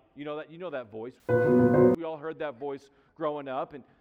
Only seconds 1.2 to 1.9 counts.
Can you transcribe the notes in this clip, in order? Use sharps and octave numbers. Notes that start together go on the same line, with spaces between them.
A#2 B4
F#3 B3
A#2 B4
F#3 B3 C5